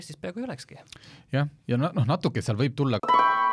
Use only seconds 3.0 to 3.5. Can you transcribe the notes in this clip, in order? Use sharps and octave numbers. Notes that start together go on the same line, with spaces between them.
E6
B5
C#6
G5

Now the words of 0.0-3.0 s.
Eestis peaaegu ei olekski. jah, ja noh, natuke seal võib tulla